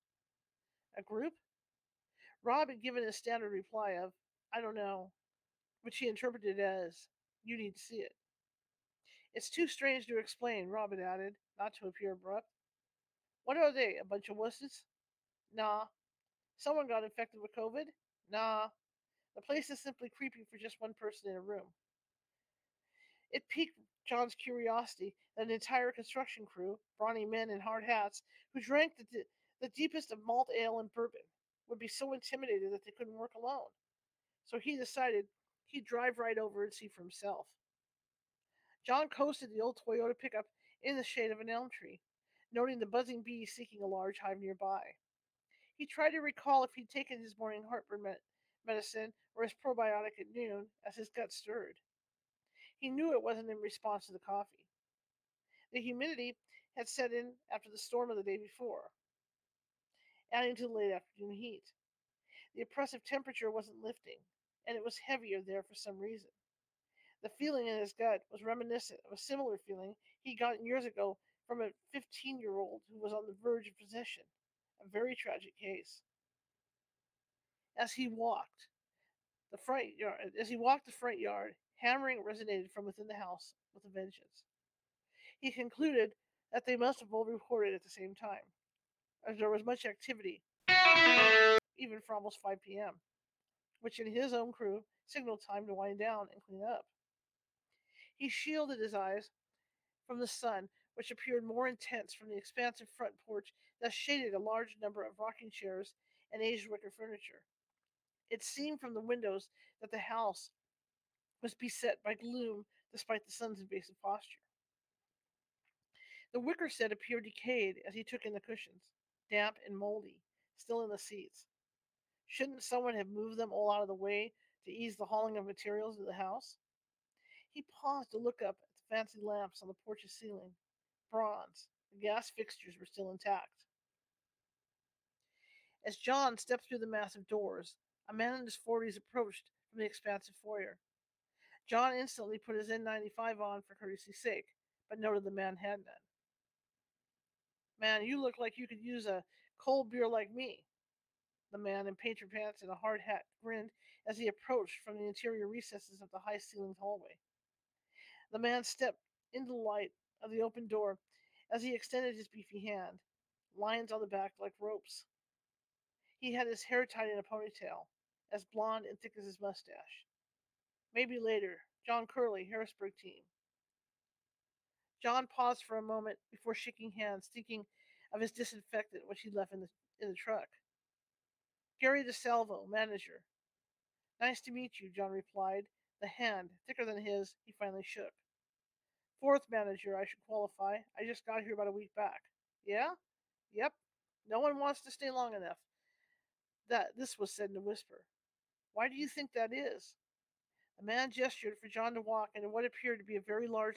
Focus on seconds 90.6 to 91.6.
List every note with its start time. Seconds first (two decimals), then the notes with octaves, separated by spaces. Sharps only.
90.69 F#4
90.85 E4
90.95 E4
91.06 B3
91.17 A3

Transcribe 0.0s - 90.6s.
A group? Rob had given a standard reply of, I don't know, which he interpreted as, You need to see it. It's too strange to explain, Rob had added, not to appear abrupt. What are they, a bunch of wusses? Nah. Someone got infected with COVID? Nah. The place is simply creepy for just one person in a room. It piqued John's curiosity that an entire construction crew, brawny men in hard hats, who drank the, the deepest of malt ale and bourbon, would be so intimidated that they couldn't work alone. So he decided he'd drive right over and see for himself. John coasted the old Toyota pickup in the shade of an elm tree, noting the buzzing bees seeking a large hive nearby. He tried to recall if he'd taken his morning heartburn medicine or his probiotic at noon as his gut stirred. He knew it wasn't in response to the coffee. The humidity had set in after the storm of the day before, adding to the late afternoon heat. The oppressive temperature wasn't lifting, and it was heavier there for some reason. The feeling in his gut was reminiscent of a similar feeling he'd gotten years ago from a 15 year old who was on the verge of possession. A very tragic case. As he walked the front yard, as he walked the front yard, hammering resonated from within the house with a vengeance. He concluded that they must have all reported at the same time, as there was much activity,